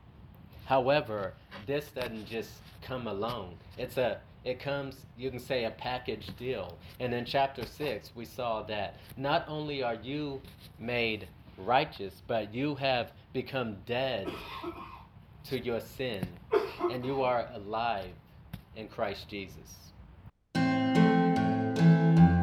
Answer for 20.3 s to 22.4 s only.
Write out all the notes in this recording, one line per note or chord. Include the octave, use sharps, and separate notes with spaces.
A2 C4
F3 A3
A2
E3 A3
F2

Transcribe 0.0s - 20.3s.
However, this doesn't just come alone. It's a it comes, you can say, a package deal. And in chapter 6, we saw that not only are you made righteous, but you have become dead to your sin and you are alive in Christ Jesus.